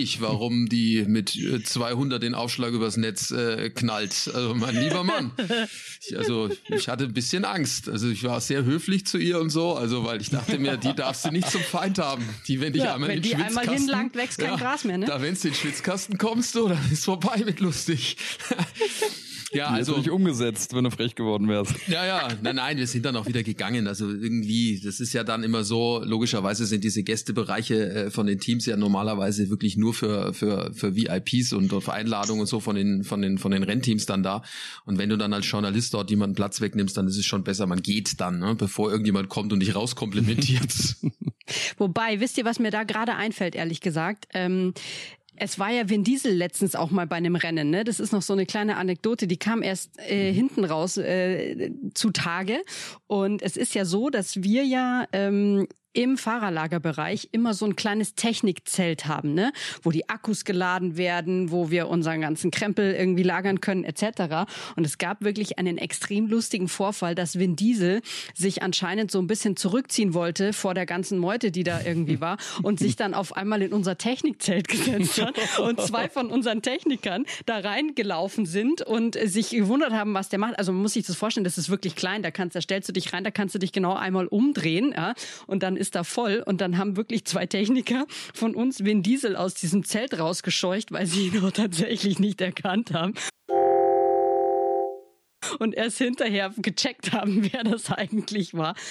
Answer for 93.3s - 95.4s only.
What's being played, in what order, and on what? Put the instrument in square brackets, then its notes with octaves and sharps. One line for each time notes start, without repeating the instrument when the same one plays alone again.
[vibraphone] F4 G4 G#4 C5 F5 G5